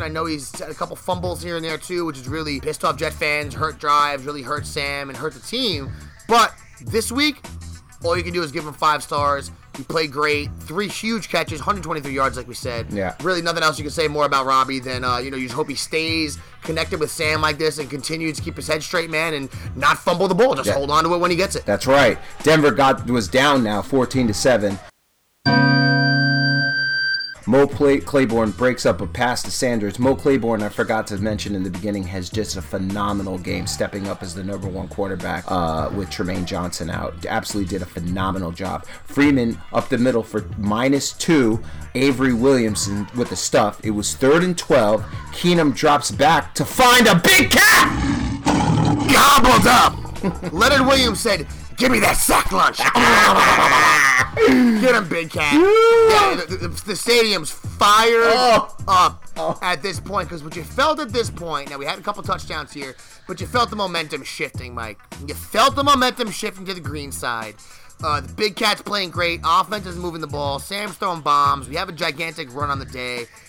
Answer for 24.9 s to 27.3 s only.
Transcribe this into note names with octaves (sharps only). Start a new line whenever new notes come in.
C#3 B3 G6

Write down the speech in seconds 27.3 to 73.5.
Mo Play, Claiborne breaks up a pass to Sanders. Mo Claiborne, I forgot to mention in the beginning, has just a phenomenal game, stepping up as the number one quarterback uh, with Trumaine Johnson out. Absolutely did a phenomenal job. Freeman up the middle for minus two. Avery Williamson with the stuff. It was third and 12. Keenum drops back to find a big cat. Gobbled up. Leonard Williams said, "Give me that sack lunch." Get him, big cat. Yeah, the, the, the stadium's fired Oh. up oh. at this point because what you felt at this point. Now we had a couple touchdowns here, but you felt the momentum shifting, Mike. You felt the momentum shifting to the green side. Uh, the big cat's playing great. Offense is moving the ball. Sam's throwing bombs. We have a gigantic run on the day.